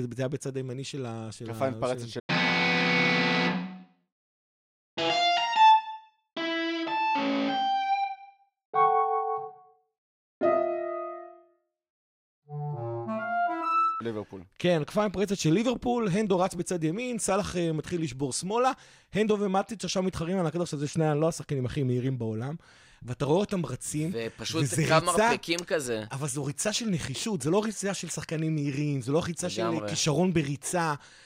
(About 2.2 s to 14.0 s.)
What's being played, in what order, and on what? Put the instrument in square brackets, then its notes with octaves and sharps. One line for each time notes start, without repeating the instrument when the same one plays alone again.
[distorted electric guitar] F2 B3
E3
F5
A#5
A5
[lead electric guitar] E4
A5
A3 C#4
G5
[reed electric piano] A4 F#5 G5 C#6
[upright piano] F4 D#5 E5
[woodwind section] D3
A#2
A3
F5
E4
E6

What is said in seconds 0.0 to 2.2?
זה היה בצד הימני של ה... של התקפה ה- מתפרצת של- של